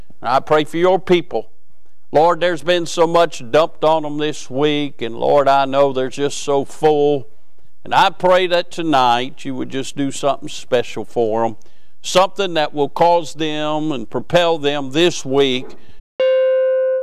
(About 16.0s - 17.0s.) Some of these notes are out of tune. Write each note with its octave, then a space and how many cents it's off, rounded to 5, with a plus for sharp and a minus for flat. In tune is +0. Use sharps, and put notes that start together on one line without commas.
C5 -10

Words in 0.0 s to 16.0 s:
And I pray for your people. Lord, there's been so much dumped on them this week, and Lord, I know they're just so full. And I pray that tonight you would just do something special for them, something that will cause them and propel them this week